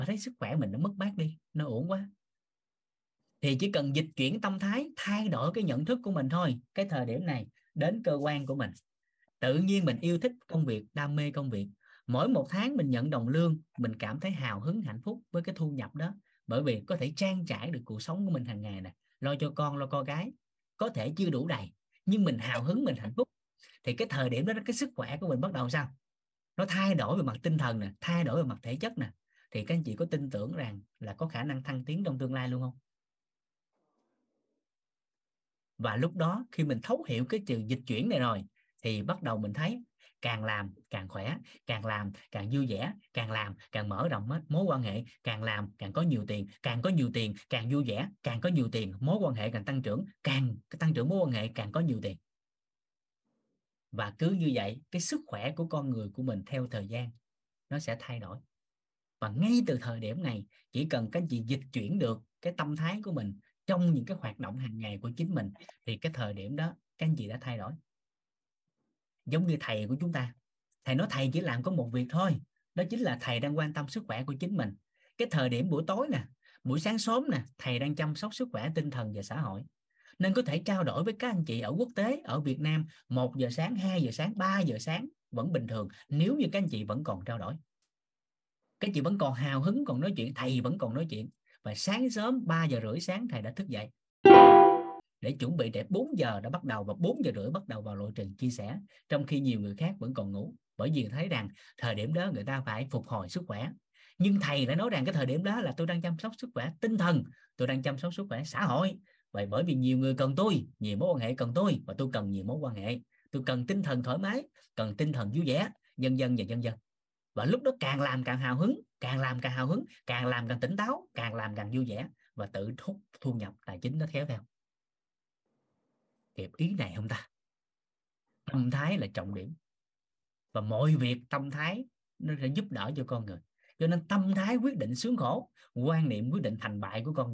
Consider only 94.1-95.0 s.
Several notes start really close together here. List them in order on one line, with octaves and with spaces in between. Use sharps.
G4 F4 B4